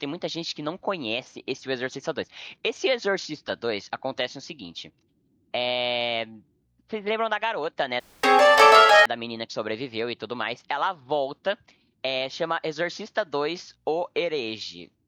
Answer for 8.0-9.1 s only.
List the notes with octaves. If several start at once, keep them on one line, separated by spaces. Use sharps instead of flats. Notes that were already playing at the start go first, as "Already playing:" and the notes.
C4 G#4 C#5
D5 A5
A3 A4 C#5 D6
E5 F5
D#5 G#5